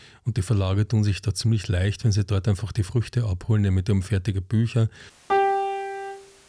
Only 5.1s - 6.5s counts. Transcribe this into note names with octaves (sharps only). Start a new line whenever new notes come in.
G4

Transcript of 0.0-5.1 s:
Und die Verlage tun sich da ziemlich leicht, wenn sie dort einfach die Früchte abholen, nämlich die haben fertige Bücher,